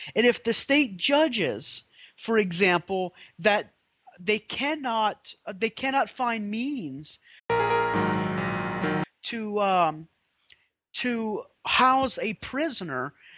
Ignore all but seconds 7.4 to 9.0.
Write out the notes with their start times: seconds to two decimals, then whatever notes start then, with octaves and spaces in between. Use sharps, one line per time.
7.49 A#1 A#4
7.59 G#4
7.70 A#4
7.93 G#2 D#3 F#3
8.37 A#1
8.81 D#3 F#3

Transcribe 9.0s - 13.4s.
to um, to house a prisoner